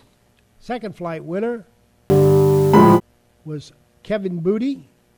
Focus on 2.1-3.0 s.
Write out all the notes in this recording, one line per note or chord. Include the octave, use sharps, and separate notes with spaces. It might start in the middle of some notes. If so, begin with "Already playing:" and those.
Already playing: G2 D3 G3
A2 F3 G#3 B5